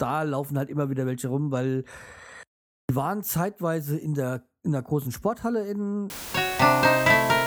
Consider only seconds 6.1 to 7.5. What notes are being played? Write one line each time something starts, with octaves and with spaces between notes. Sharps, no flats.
F#4 C#5
C3 D4
D#4 C5
A3 E4
A#4